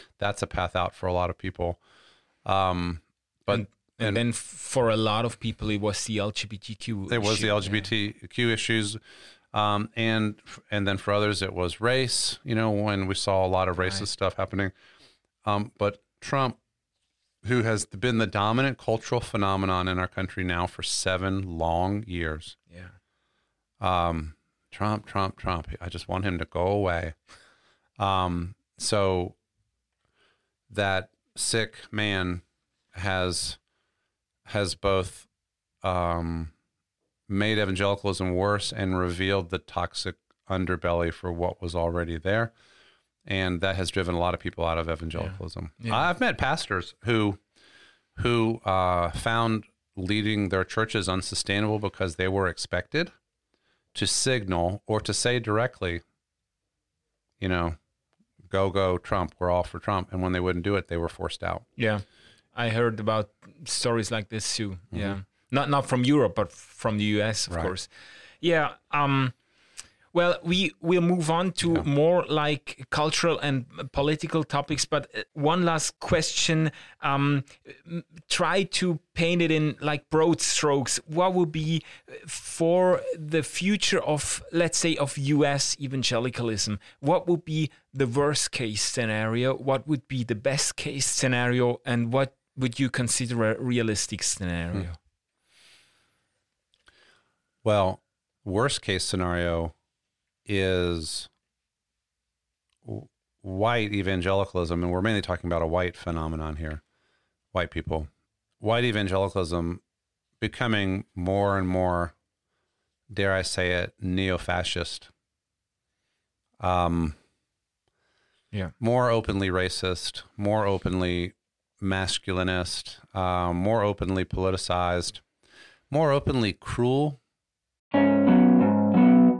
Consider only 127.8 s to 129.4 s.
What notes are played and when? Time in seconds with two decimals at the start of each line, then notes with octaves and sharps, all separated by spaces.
127.94 G#2 C#4
128.27 F#3 B3
128.61 G#2
128.94 F#3 B3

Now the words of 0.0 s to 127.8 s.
That's a path out for a lot of people. Um, but And, then for a lot of people, it was the LGBTQ. it was the issue. LGBTQ issues, um, and and then for others it was race. You know, when we saw a lot of racist stuff happening. Um, but Trump, who has been the dominant cultural phenomenon in our country now for seven long years, Yeah. um, Trump, Trump, Trump. I just want him to go away. Um, so that sick man has has both um, made evangelicalism worse and revealed the toxic underbelly for what was already there, and that has driven a lot of people out of evangelicalism. I've met pastors who who uh, found leading their churches unsustainable because they were expected to signal or to say directly, you know, go, go, Trump, we're all for Trump. And when they wouldn't do it, they were forced out. Yeah. I heard about stories like this too. Yeah. Not not from Europe, but from the US, of Right. course. Yeah. Um Well, we will move on to yeah. more like cultural and political topics, but uh, one last question. Um, try to paint it in like broad strokes. What would be uh, for the future of, let's say, of US evangelicalism? What would be the worst case scenario? What would be the best case scenario? And what would you consider a realistic scenario? Hmm. Well, worst case scenario is white evangelicalism, and we're mainly talking about a white phenomenon here, white people, white evangelicalism becoming more and more, dare I say it, neo fascist. Um, yeah. More openly racist, more openly masculinist, uh, more openly politicized, more openly cruel